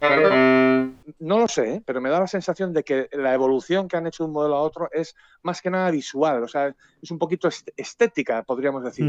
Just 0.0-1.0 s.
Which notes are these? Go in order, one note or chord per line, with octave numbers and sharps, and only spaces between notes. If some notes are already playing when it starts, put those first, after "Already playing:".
D3
C#3
D#3
G3
C3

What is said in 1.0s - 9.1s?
no lo sé, ¿eh? pero me da la sensación de que la evolución que han hecho de un modelo a otro es más que nada visual. O sea, es un poquito estética, podríamos decir.